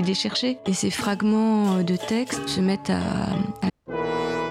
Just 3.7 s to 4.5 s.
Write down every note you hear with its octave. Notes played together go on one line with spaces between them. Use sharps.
B1 A#2 E3 B3 A#4 B4